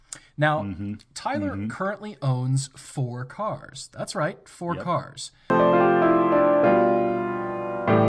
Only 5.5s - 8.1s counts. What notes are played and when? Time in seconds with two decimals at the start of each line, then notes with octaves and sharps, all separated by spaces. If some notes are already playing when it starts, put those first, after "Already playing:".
Already playing: C3 F3 A3 C5
5.59 D5
5.73 F4
5.80 G4
6.02 E4
6.32 D4
6.63 B2 G3 F4
7.88 A2 E3 G3 G4